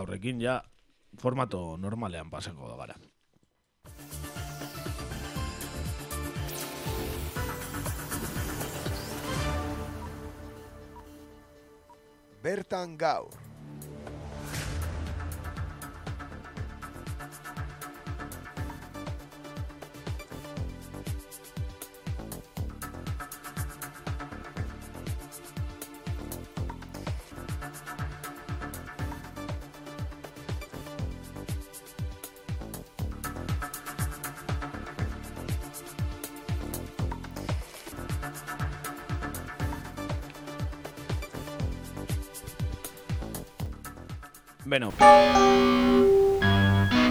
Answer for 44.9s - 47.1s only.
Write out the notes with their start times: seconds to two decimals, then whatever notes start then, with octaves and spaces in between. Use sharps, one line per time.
45.01 B3 G#4 C#5 D5
45.35 G4
46.42 G2 G#6
46.92 B3 D#4